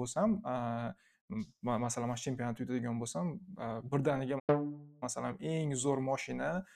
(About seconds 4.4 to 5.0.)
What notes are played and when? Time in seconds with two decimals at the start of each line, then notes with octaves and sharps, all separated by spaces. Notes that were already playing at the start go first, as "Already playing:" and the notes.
4.49 D3